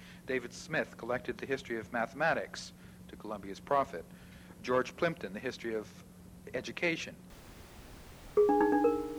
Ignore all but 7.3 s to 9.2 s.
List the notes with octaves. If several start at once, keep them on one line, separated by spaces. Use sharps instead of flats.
G#4
D4
D#4
D4
A#4